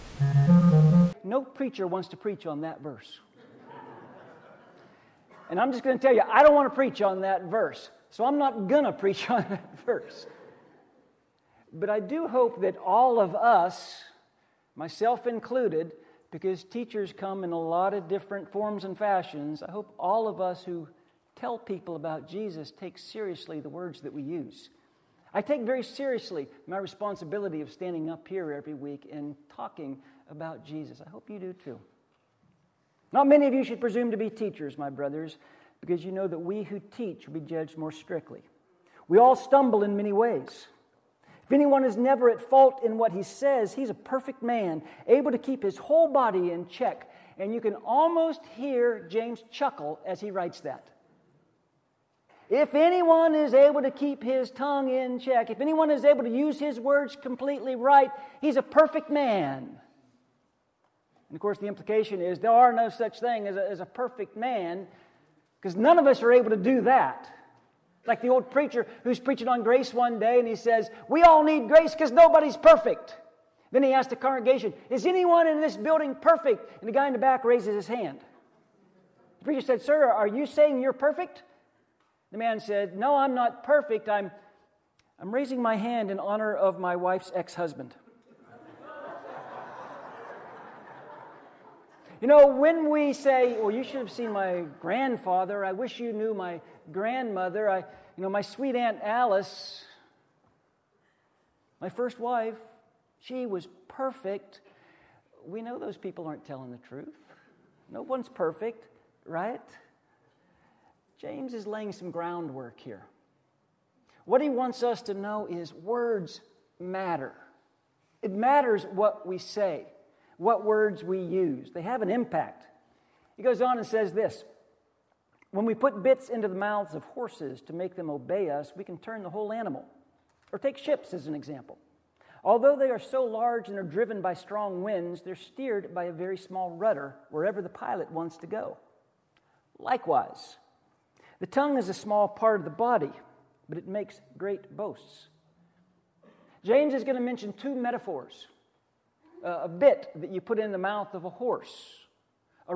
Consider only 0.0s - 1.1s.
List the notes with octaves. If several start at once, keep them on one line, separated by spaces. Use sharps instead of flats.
C#3
C#3
F3
F3
D#3
D#3
F3